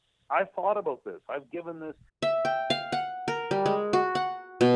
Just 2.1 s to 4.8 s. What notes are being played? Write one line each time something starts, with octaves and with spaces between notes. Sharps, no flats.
E5
G5
F5
F#5
A#4
G3
G#3
F#4
F#5
B2